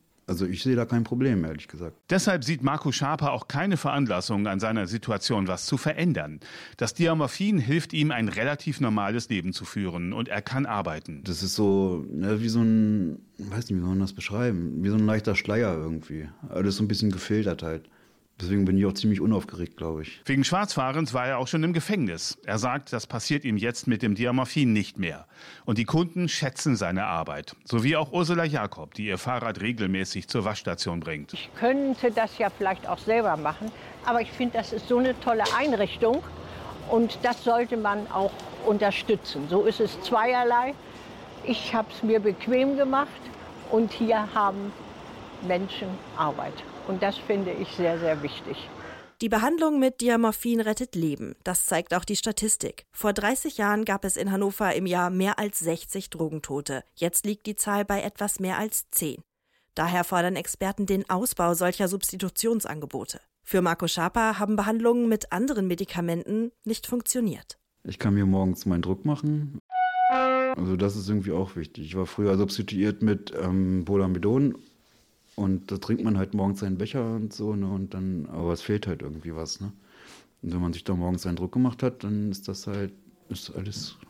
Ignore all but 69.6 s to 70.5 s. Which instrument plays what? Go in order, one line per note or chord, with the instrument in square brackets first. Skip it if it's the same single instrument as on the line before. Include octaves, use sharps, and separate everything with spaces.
[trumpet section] F#5
C4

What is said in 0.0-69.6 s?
Also ich sehe da kein Problem, ehrlich gesagt. Deshalb sieht Marco Schaper auch keine Veranlassung an seiner Situation, was zu verändern. Das Diamorphin hilft ihm, ein relativ normales Leben zu führen und er kann arbeiten. Das ist so ne, wie so ein, weiß nicht, wie soll man das beschreiben, wie so ein leichter Schleier irgendwie. Alles so ein bisschen gefiltert halt. Deswegen bin ich auch ziemlich unaufgeregt, glaube ich. Wegen Schwarzfahrens war er auch schon im Gefängnis. Er sagt, das passiert ihm jetzt mit dem Diamorphin nicht mehr. Und die Kunden schätzen seine Arbeit. So wie auch Ursula Jakob, die ihr Fahrrad regelmäßig zur Waschstation bringt. Ich könnte das ja vielleicht auch selber machen, aber ich finde, das ist so eine tolle Einrichtung und das sollte man auch unterstützen. So ist es zweierlei. Ich habe es mir bequem gemacht und hier haben Menschen Arbeit. Und das finde ich sehr, sehr wichtig. Die Behandlung mit Diamorphin rettet Leben. Das zeigt auch die Statistik. Vor 30 Jahren gab es in Hannover im Jahr mehr als 60 Drogentote. Jetzt liegt die Zahl bei etwas mehr als 10. Daher fordern Experten den Ausbau solcher Substitutionsangebote. Für Marco Schaper haben Behandlungen mit anderen Medikamenten nicht funktioniert. Ich kann mir morgens meinen Druck machen.